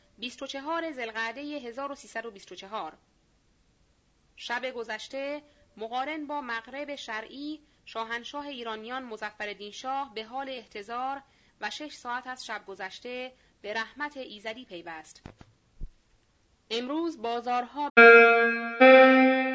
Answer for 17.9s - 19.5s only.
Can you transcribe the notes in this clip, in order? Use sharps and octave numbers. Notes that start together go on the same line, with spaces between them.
A#3
C4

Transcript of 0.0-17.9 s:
24 زلقعده 1324 شب گذشته مقارن با مغرب شرعی شاهنشاه ایرانیان مزفر شاه به حال احتضار و شش ساعت از شب گذشته به رحمت ایزدی پیوست. امروز بازارها